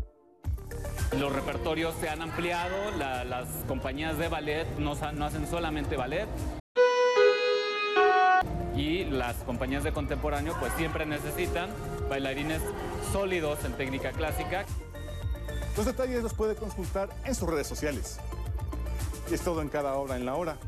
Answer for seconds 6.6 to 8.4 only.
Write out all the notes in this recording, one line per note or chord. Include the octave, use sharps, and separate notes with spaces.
B4
G#4
F#4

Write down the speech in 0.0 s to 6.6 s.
Los repertorios se han ampliado, las compañías de ballet no, no hacen solamente ballet